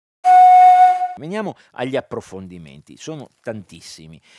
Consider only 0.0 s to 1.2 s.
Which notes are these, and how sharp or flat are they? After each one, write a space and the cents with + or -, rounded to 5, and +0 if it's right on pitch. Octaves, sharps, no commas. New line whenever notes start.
F#5 -20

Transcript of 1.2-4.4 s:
Veniamo agli approfondimenti, sono tantissimi.